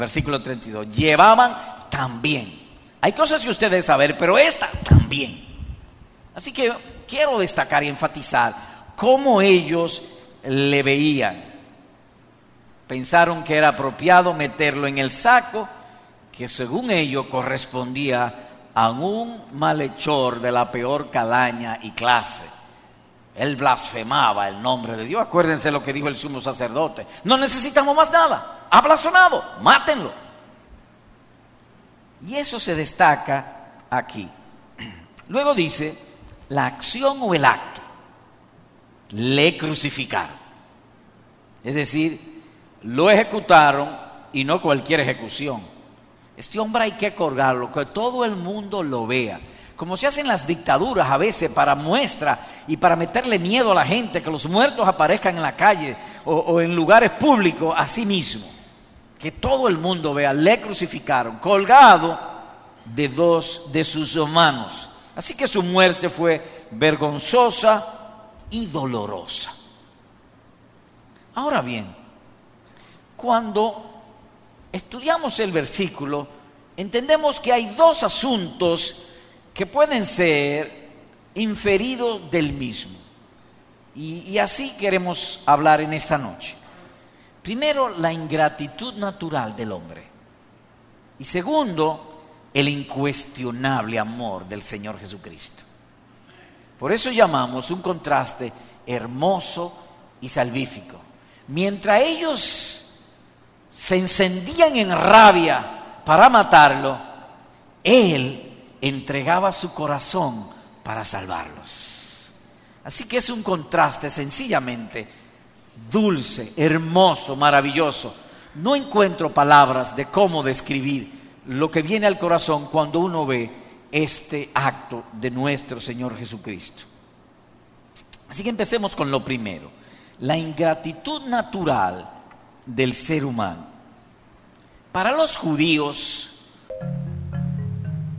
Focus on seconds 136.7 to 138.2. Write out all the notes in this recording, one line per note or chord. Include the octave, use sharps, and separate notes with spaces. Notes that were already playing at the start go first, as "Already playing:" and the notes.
Already playing: C5 D#5
C#3 F3
F2
C#3 F3
G#2
D#3